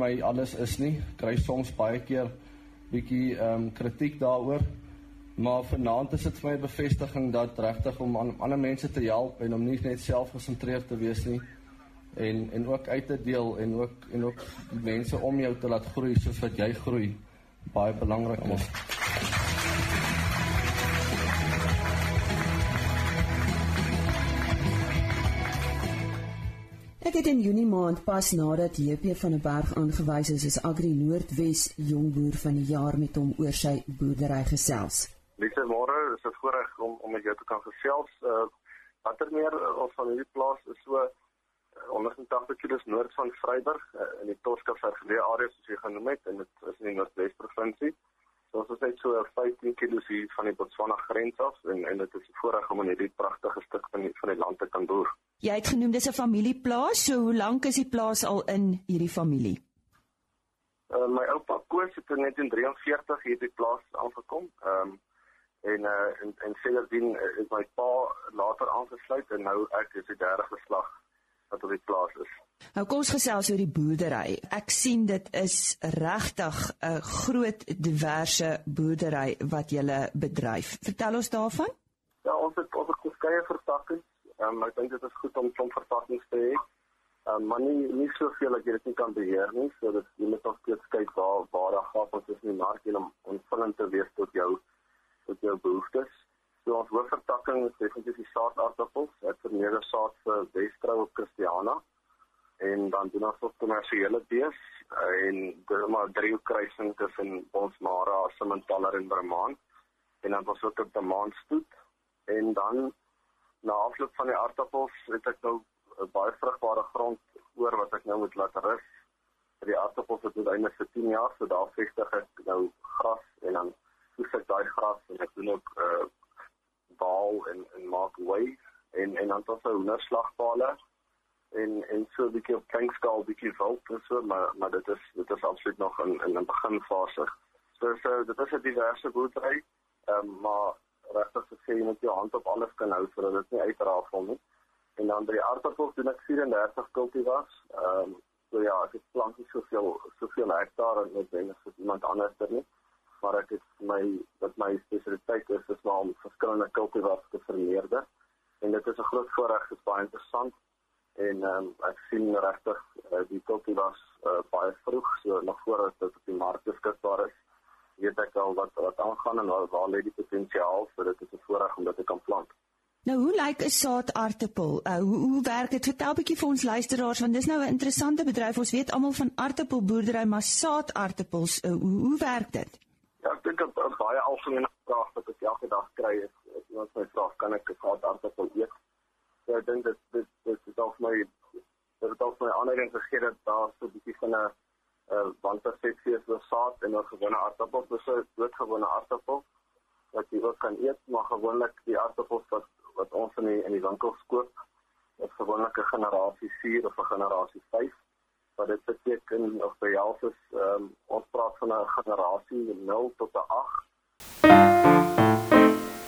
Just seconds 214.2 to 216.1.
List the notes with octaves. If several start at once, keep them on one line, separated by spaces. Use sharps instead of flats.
D#4
G2 F4
D3 F3
A2
A3 C4 D#4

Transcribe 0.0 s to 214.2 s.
my alles is nie. Kry soms baie keer bietjie ehm um, kritiek daaroor. Maar vanaand is dit vir my 'n bevestiging dat regtig om aan ander mense te help en om nie net selfgesentreerd te wees nie en en ook uit te deel en ook en ook mense om jou te laat groei soos wat jy groei baie belangrik is. Ja. Ek het in Junie maand pas nadat JP van der Berg aangewys is as Agri Noordwes jongboer van die jaar met hom oor sy boerdery gesels. Liewe môre, is 'n voorreg om om met jou te kan gesels. Uh watter meer uh, ons van hierdie plaas is so uh, 180 km noord van Vryburg uh, in die Toska vergeleë area soos jy genoem het en dit is in die Noordwes provinsie. So ons is net so 15 km hier van die Botswana grens af en en dit is 'n voorreg om in hierdie pragtige stuk van die van die land te kan boer. Jy het genoem dis 'n familieplaas, so hoe lank is die plaas al in hierdie familie? Uh, my oupa Koos het in 1943 hier die plaas aangekom. Ehm um, en uh en en sedertdien is my pa later aangesluit en nou ek is die derde geslag wat op die plaas is. Nou kom ons gesels oor die boerdery. Ek sien dit is regtig 'n groot diverse boerdery wat jy bedryf. Vertel ons daarvan. Ja, ons het ons het verskeie vertakkings. Ehm um, ek dink dit is goed om klomp vertakkings te hê. Ehm um, maar nie nie soveel dat jy dit nie kan beheer nie, so dit jy moet nog steeds kyk waar waar daar gaan ons is in die mark en om ontvullend te wees tot jou tot jou behoeftes. So ons hoofvertakking is definitief die saadaartappels. Ek vermeerder saad vir Westrou op Christiana en dan doen ons ook kommersiële bees en dis maar drie kruising tussen Bonsmara, Simmentaler en Bremaan en dan was ook 'n Bremaanstoet en dan na afloop van die aardappels het ek nou baie vrugbare grond oor wat ek nou moet laat rus. Die aardappels wat uiteindelik vir 10 jaar so daar vestig ek nou gras en dan soos ek daai gras en ek doen ook uh baal en en maak way en en dan tot 'n hoenderslagpale en en so 'n bietjie op klein skaal bietjie wild en so maar maar dit is dit is absoluut nog in in 'n beginfase. So so dit is 'n diverse boerdery. Ehm um, maar regtig te sê jy moet jou hand op alles kan hou sodat dit nie uitrafel nie. En dan by die aardappels doen ek 34 kultivars. Ehm um, so ja, ek het plante soveel soveel hektaar en net wenig as iemand anders het nie. Maar ek het my wat my spesialiteit is is maar om verskillende kultivars te vermeerder. En dit is 'n groot voorreg, dit is baie interessant en ehm um, ek sien regtig uh, die kopie was uh, baie vroeg so nog voordat dit op die mark beskikbaar is weet ek al wat wat aangaan en waar, waar lê die potensiaal so dit is 'n voorreg om dit te kan plant Nou hoe lyk 'n saadaartappel? Uh, hoe hoe werk dit? Vertel 'n bietjie vir ons luisteraars want dis nou 'n interessante bedryf. Ons weet almal van aartappelboerdery, maar saadaartappels, uh, hoe hoe werk dit? Ja, ek dink 'n baie algemene vraag wat ek elke dag kry is, is iemand my vra, kan ek 'n saadaartappel eet? So ek dink dit dit dit is dalk my dit het dalk my aanleiding gegee dat daar so 'n bietjie van 'n uh, wanpersepsie is oor saad en oor gewone aardappels, dis so doodgewone aardappels wat jy ook kan eet, maar gewoonlik die aardappels wat wat ons in die in die winkels koop, is gewoonlik 'n generasie 4 of 'n generasie 5 wat dit beteken of by jou is ehm um, ons praat van 'n generasie 0 tot 'n 8